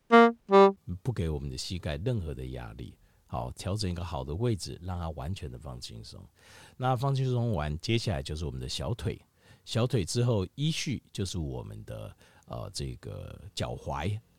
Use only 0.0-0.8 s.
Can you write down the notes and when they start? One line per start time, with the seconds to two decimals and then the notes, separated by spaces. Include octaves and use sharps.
0.12 A#3
0.51 G3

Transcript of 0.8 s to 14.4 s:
不给我们的膝盖任何的压力。好，调整一个好的位置，让它完全的放轻松。那放轻松完，接下来就是我们的小腿。小腿之后依序就是我们的呃这个脚踝